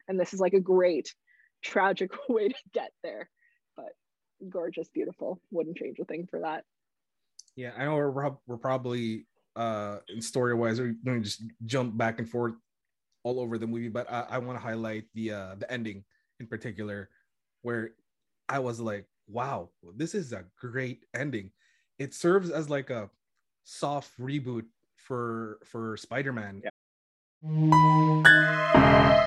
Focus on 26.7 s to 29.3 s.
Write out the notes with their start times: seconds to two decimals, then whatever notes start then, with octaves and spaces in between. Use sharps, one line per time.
27.41 D#3
27.72 B5
28.25 D#5 E5 C6 F#6 G#6 A6
28.75 E1 C#3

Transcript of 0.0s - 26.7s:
And this is like a great tragic way to get there. But gorgeous beautiful. Wouldn't change a thing for that. Yeah, I know we're, we're probably uh in story wise we're going to just jump back and forth all over the movie, but I, I want to highlight the uh the ending in particular, where I was like, wow, this is a great ending. It serves as like a soft reboot for for Spider-Man, Yeah.